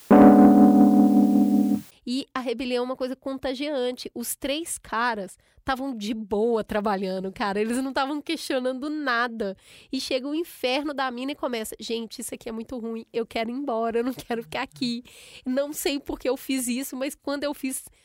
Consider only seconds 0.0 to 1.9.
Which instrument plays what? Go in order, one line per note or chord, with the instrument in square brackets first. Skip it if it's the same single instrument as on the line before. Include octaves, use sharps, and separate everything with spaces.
[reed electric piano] G#3 B3 C#4 D4 F#5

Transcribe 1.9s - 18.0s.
E a rebelião é uma coisa contagiante. Os três caras estavam de boa trabalhando, cara. Eles não estavam questionando nada. E chega o inferno da mina e começa: gente, isso aqui é muito ruim. Eu quero ir embora, eu não quero ficar aqui. Não sei por que eu fiz isso, mas quando eu fiz,